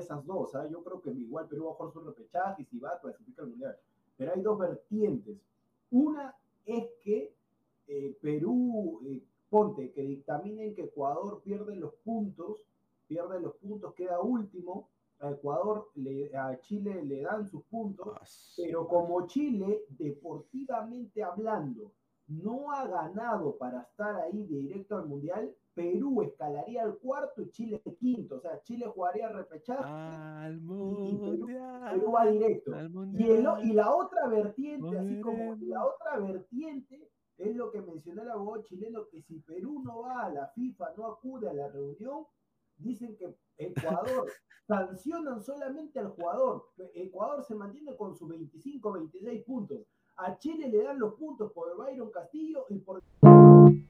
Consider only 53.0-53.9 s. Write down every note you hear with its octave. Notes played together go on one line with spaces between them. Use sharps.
D3 G#3 F4